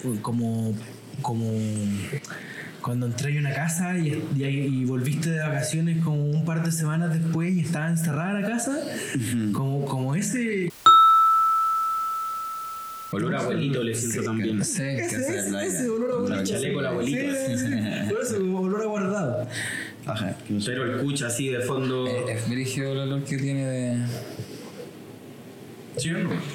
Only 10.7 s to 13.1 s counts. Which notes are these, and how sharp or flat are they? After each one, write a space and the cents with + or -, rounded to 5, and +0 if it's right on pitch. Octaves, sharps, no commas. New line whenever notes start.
E6 +0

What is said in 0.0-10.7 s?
como, como cuando entré a una casa y, y, y volviste de vacaciones como un par de semanas después y estaba encerrada la casa. como, como ese.